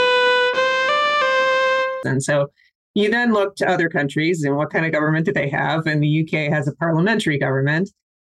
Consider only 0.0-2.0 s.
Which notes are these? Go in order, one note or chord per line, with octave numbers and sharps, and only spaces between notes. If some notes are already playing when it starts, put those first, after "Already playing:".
Already playing: B4
C5
D5
C5